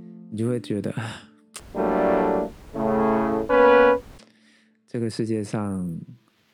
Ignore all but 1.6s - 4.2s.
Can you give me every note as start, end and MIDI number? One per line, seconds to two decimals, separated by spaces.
1.75 2.44 45
1.75 2.44 54
1.75 2.44 55
1.75 2.44 57
1.75 2.44 58
1.75 2.44 62
2.75 3.41 45
2.75 3.41 49
2.75 3.41 57
3.50 3.91 58
3.50 3.91 59
3.50 3.91 61
3.50 3.91 71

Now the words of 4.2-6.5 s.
这个世界上。